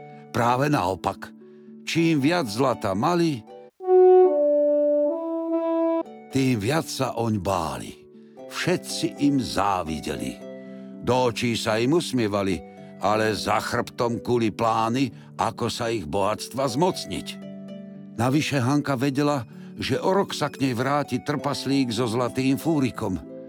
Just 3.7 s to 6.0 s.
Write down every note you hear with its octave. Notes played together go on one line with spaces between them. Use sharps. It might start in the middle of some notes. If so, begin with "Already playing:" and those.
F#4
D4
E4
E4